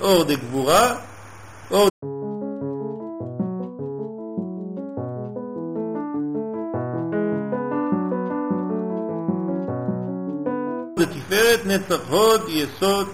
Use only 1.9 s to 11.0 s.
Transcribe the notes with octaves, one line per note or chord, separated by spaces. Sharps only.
C#3
G#3
C#4
C#3
A3
E4
B2
F#3
B3
C#3
A3
E4
F#3
G#3
C#4
B2
G#3
B3
E3
A3
D4
D3
A3
E4
B2
E3
G#3
C#3
B3
D4
F#3
B3
D4
F#3
A3
E4
E3
F#3
C#4
B2
F#3
C#4
D3
B3
E4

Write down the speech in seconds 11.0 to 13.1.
דתפארת, נצח הוד, יסוד